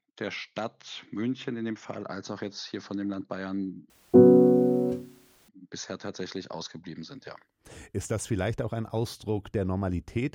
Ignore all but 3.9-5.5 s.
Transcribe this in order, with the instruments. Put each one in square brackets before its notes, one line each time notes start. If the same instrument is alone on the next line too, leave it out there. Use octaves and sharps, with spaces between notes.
[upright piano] C#3 F#3 B3 F#4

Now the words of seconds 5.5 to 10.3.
bisher tatsächlich ausgeblieben sind, ja. Ist das vielleicht auch ein Ausdruck der Normalität